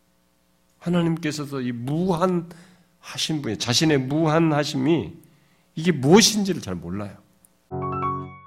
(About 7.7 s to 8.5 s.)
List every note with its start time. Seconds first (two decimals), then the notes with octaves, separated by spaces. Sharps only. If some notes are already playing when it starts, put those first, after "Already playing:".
Already playing: F#2 C#3 F#3
7.82 C#6
7.92 E6
8.02 C#6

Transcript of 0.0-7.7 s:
하나님께서도 이 무한 하신 분이 자신의 무한 하심이 이게 무엇인지를 잘 몰라요.